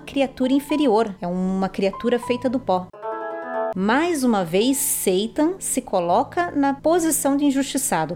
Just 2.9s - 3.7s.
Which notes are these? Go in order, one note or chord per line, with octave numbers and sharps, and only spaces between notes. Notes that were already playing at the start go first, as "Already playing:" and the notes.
G#3
A3
E4
G#4
E4
B3
A3